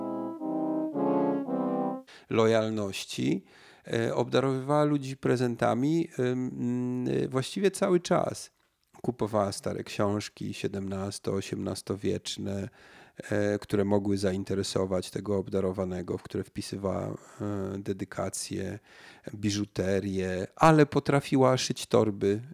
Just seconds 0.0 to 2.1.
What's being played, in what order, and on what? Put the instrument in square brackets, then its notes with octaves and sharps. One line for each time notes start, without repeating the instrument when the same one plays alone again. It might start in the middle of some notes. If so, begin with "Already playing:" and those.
Already playing: [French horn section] B2 G#3 C4 E4
E3 G3 C4 D#4
D3 F3 G#3 C#4
E3 G3 B3 C4